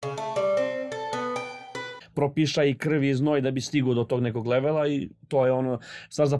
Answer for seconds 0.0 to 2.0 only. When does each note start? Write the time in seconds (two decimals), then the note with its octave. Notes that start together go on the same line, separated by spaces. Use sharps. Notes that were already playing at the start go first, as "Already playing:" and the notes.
0.03 C#3
0.18 A3
0.36 G3
0.57 C4
0.92 A4
1.13 B3
1.36 G5
1.75 B4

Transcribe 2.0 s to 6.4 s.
propiša i krvi i znoj da bi stigao do tog nekog levela i to je ono stvar za